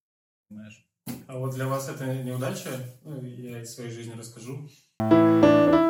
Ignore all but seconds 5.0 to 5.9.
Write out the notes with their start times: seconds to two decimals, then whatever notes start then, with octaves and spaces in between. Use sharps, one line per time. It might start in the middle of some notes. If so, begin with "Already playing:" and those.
Already playing: A2
5.11 E3 E4
5.42 E3 D4
5.67 D4
5.73 E4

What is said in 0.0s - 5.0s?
Понимаешь? А вот для вас это неудача, ну, я из своей жизни расскажу,